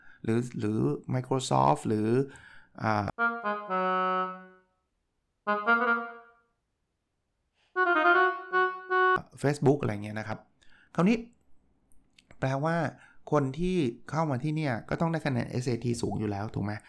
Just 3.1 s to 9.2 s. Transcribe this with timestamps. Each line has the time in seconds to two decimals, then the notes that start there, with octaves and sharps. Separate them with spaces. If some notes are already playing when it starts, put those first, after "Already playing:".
3.19 A#3
3.44 G#3
3.70 F#3
5.48 G#3
5.67 A#3
5.81 B3
5.86 A#3
7.76 F#4
7.86 F4
7.95 D#4
8.05 F4
8.14 F#4
8.53 F#4
8.91 F#4